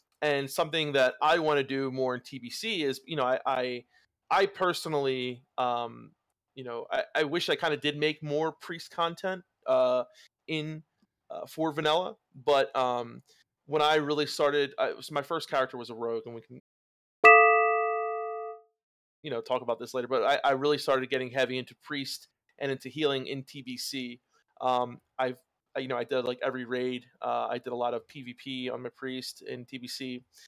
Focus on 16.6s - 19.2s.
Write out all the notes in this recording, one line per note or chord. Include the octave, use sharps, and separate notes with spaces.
A4 F5 D6 D#6 B6 E7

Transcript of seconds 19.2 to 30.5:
you know talk about this later. But I, I really started getting heavy into priest and into healing in TBC. Um, I've I- you know I did like every raid. Uh, I did a lot of PvP on my priest in TBC,